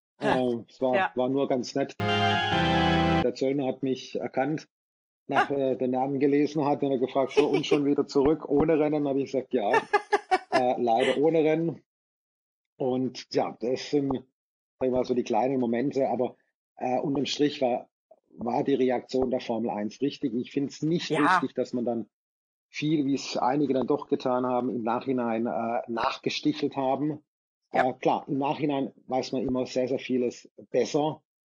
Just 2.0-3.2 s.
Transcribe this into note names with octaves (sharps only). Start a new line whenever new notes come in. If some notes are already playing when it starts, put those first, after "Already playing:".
Already playing: G#2 F3
F5 G5
F#5 G#5
E2 C3 E3 G3 G5 A5
G5
F#5 G#5